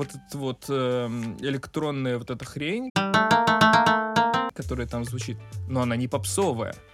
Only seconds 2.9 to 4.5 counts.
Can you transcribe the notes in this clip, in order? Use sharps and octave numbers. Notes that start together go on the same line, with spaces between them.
G3
A3
A#3
A3
A3
A#3
A3
A#3
C4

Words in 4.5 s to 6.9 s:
которая там звучит, но она не попсовая.